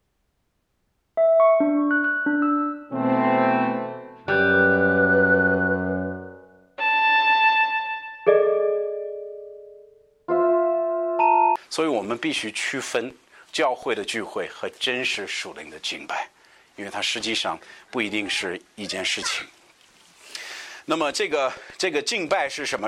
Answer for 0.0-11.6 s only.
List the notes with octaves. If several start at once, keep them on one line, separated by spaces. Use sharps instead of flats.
E5
C#6
D4
F#6
F#6
D4
E6
B2 E3 A3 C4
F#2 G3 B4 F#6
A5
G#4 A4 D5 D#5
F4 C5 E5
A5 A#5 D#7